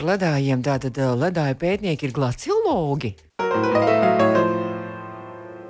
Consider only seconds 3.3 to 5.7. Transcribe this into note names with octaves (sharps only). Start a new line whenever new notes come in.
F#3 A#4
C5
A2
B4
A2 D#5
F5
A3 E5
F#3 F5
A2 C#5
F3 C5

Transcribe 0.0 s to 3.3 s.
ledājiem, tad eh, ledāju pētnieki ir glaciologi.